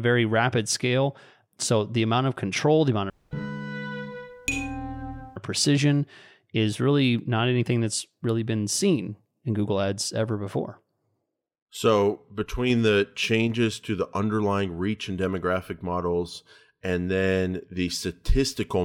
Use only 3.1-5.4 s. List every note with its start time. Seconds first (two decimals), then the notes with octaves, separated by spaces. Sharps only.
3.33 D3 G#3 B4
4.48 D#1 C4 C#4 D#7